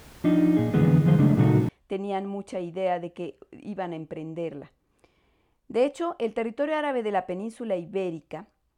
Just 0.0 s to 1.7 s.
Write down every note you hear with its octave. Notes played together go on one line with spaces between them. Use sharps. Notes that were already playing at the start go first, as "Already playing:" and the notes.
F3 D4 D#4
A#2 G#4
F2 D3 E3 G#3 B3
D#3 F3 G#4 C5
C#3 G#3 A3 D4
A#2 C#3 F#3 D#4 F#4 A4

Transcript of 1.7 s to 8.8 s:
tenían mucha idea de que iban a emprenderla. De hecho, el territorio árabe de la península ibérica